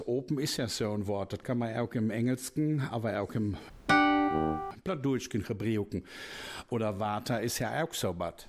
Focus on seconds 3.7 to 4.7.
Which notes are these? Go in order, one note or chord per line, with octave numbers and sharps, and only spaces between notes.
D4 G4 F#5
D#2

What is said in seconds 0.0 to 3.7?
Open ist ja so ein Wort, das kann man auch im Engelschen, aber auch im